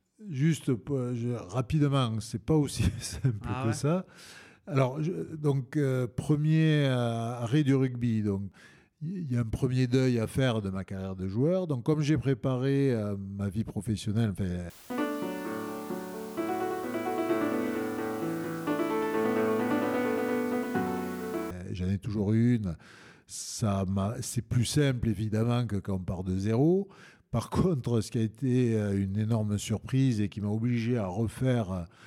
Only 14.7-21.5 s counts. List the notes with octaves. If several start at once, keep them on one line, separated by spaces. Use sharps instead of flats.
B3
A3 D4
F#3
A2
A2
F#3
A3
A2 E4
F#4
A3 F#4
F#4
A2 B3
E4
A3 F#4
E4
A2 E4
D4
A3 B3
B3
A2
A2
E3
E3
A3 D4
E4
A3 A4
A4
A2 A3
B3
A2 A3
A3
A2 B3
D4
A2 B3
B3
A3
B3
A3 B3
A3 B3
B3
F#2 F#4
A4
A3
A3
E4